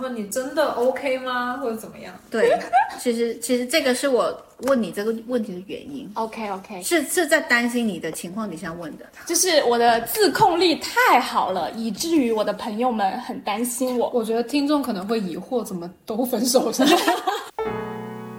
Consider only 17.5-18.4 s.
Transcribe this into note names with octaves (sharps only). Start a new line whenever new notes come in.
A4
B2 F#3 A3 F#4 G#4